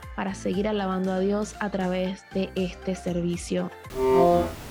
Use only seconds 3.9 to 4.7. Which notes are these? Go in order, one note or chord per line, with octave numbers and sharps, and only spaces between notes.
C3
F3
E2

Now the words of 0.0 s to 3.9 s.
para seguir alabando a Dios a través de este servicio